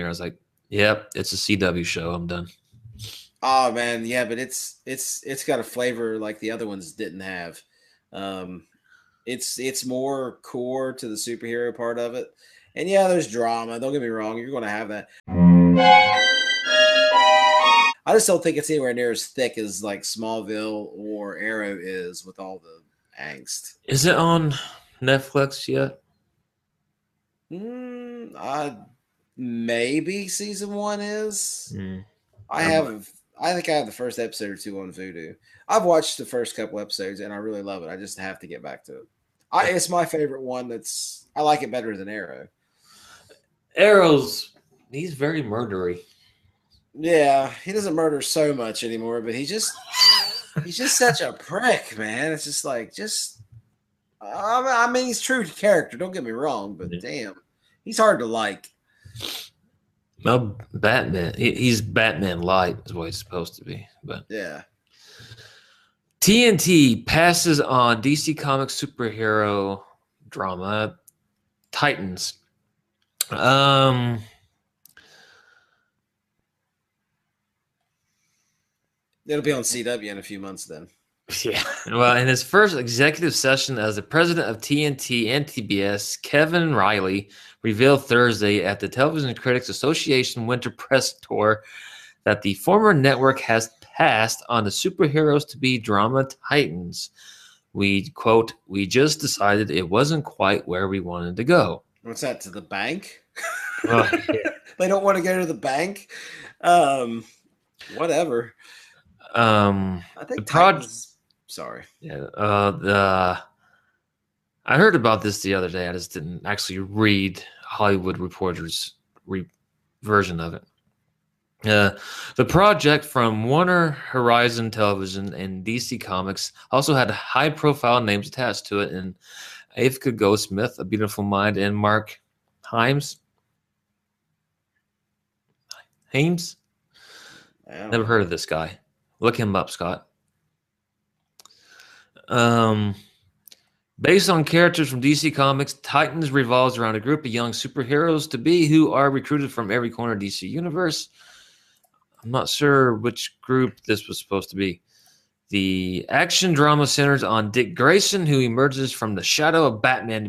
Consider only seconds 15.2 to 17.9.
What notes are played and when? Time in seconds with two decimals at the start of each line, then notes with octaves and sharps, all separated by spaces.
15.30 F2
15.79 C5 F#5 G#5
16.16 G6 B6
16.65 D#5 F6 G#6
17.14 D#5 G5 B5
17.61 A#5 C#6 D#6